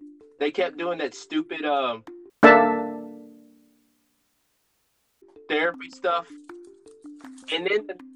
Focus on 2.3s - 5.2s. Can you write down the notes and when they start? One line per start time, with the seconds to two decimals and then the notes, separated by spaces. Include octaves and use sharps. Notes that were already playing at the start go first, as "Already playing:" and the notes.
2.43 A#3 D4 A4 E5 A5